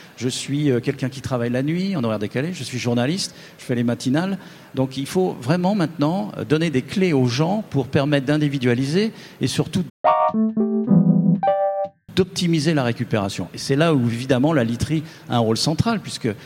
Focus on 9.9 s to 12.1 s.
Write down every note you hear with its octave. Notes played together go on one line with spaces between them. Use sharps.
D#5 F5 F#5 A#5 C#6 D6
A3
A3 G4
E3 F3 G3 G#3 B3
D5 G5